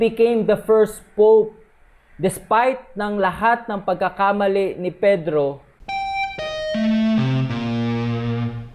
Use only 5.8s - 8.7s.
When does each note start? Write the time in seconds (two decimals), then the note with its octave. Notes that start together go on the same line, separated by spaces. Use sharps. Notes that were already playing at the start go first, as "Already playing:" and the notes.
5.89 G5
6.39 D#5
6.74 A3
7.17 C3
7.49 A#2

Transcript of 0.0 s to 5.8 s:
became the first pope. Despite ng lahat ng pagkakamali ni Pedro,